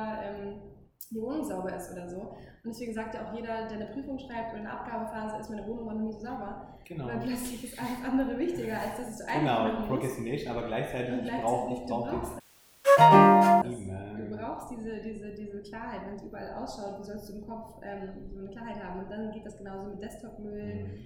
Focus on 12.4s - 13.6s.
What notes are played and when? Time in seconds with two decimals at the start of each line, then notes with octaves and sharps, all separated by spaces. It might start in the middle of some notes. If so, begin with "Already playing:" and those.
12.86 C#5
12.98 D#3 F5 A#5
13.11 G3 D4 F4 G4
13.42 F5